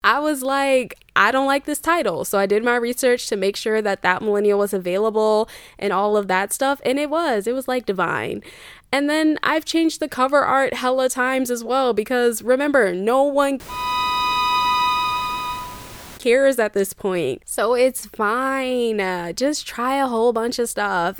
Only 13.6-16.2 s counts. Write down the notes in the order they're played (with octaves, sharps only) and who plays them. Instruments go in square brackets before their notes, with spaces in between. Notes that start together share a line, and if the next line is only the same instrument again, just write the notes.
[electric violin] B5 D#6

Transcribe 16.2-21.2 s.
cares at this point. So it's fine. Uh, just try a whole bunch of stuff.